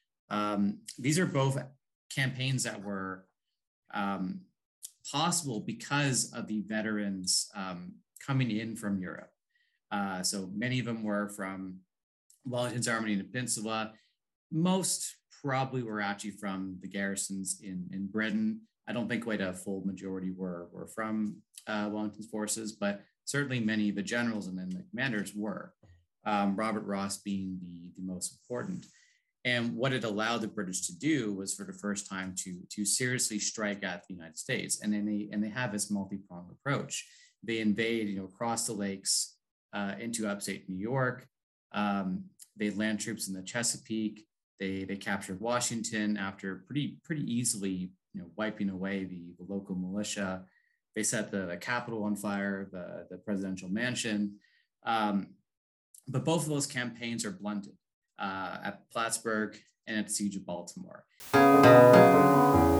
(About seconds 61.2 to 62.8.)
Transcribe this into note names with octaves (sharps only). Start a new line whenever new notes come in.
C#3 B3
D3
B2
B3
C#3 F#3
D3
B3
E2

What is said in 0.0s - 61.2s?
Um, these are both campaigns that were um, possible because of the veterans um, coming in from Europe. Uh, so many of them were from Wellington's Army in the Peninsula. Most probably were actually from the garrisons in, in Britain. I don't think quite a full majority were, were from uh, Wellington's forces, but certainly many of the generals and then the commanders were. Um, Robert Ross being the, the most important. And what it allowed the British to do was for the first time to, to seriously strike at the United States. And then they, and they have this multi-pronged approach. They invade, you know, across the lakes uh, into upstate New York. Um, they land troops in the Chesapeake. They, they captured Washington after pretty, pretty easily, you know, wiping away the, the local militia. They set the, the Capitol on fire, the, the presidential mansion. Um, but both of those campaigns are blunted uh, at Plattsburgh and at the Siege of Baltimore.